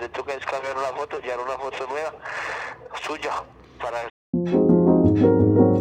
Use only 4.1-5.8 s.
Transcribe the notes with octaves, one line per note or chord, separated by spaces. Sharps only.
F3
G#3 C4 D#4 F#4
F3
G#3 C4 D#4 F#4
G#2
F#3 C4 F#4 A#4
G#2
F#3 C4 F#4 A#4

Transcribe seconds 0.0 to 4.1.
le toca descargar una foto, ya una foto nueva, suya, para